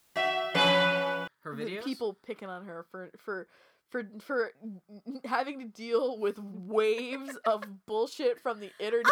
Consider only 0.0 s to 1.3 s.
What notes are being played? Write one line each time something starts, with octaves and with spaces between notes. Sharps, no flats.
F#4 E5
F3 C#4 B4